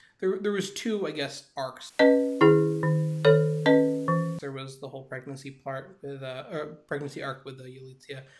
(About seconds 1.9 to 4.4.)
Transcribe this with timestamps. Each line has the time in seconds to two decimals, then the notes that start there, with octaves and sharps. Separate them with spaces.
1.99 C#4 B4 D#5
2.41 D#3 E4 G#4
2.83 D#3
3.25 D#3 A4 C#5
3.66 C#4 B4 D#5
4.08 E3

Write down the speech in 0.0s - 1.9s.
there there was two, I guess, arcs.